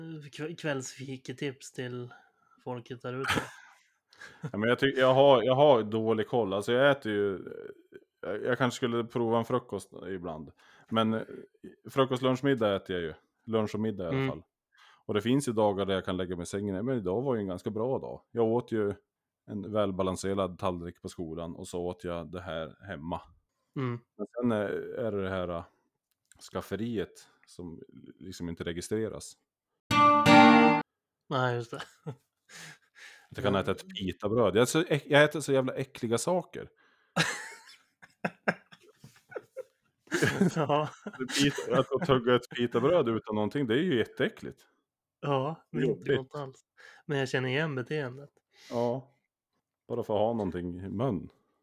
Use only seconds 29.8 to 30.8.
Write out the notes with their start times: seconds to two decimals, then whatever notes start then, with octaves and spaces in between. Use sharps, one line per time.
29.91 D4
30.26 D#3 A#3 D4 A#4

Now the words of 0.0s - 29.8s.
kv- kvällsfiketips till folket där ute. Ja, men jag, tycker jag, har, jag har dålig koll. Alltså jag äter ju... Jag, jag kanske skulle prova en frukost ibland. Men eh, frukost, lunch, middag äter jag ju. Lunch och middag i alla Mm. fall. Och det finns ju dagar där jag kan lägga mig i sängen. Men idag var ju en ganska bra dag. Jag åt ju en välbalanserad tallrik på skolan och så åt jag det här hemma. Mm. Men sen är, är det det här äh, skafferiet som liksom inte registreras.